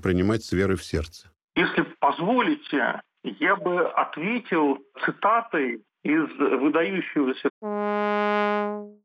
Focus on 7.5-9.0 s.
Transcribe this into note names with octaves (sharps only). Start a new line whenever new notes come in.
G#3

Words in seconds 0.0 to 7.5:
принимать с верой в сердце? Если позволите, я бы ответил цитатой из выдающегося